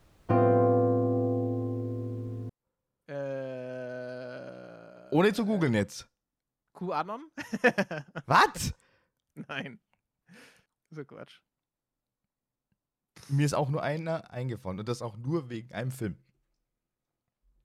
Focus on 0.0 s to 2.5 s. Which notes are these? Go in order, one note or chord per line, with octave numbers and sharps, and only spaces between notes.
A2 G3 B3 C4 F4 G4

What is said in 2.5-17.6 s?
Äh. Ohne zu googeln jetzt. QAnon? Was? Nein. So Quatsch. Mir ist auch nur einer eingefallen und das auch nur wegen einem Film.